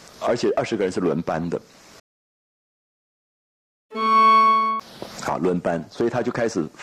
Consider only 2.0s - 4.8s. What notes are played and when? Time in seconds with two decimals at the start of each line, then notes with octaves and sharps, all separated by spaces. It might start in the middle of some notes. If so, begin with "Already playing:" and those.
3.93 A3 C#6